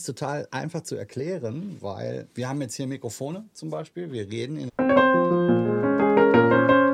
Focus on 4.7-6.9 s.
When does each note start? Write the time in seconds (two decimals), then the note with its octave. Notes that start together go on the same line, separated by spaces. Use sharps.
4.79 C4
4.89 C#5
4.96 C4 C5
5.14 F3
5.30 F3
5.48 A#2
5.65 G#3
5.83 C#4
5.99 G#3 G#4
6.16 C#4 A#4
6.34 A#2 A#4
6.51 C#4 C5
6.69 C#4 C5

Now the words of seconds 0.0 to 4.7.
Total einfach zu erklären, weil wir haben jetzt hier Mikrofone zum Beispiel, wir reden in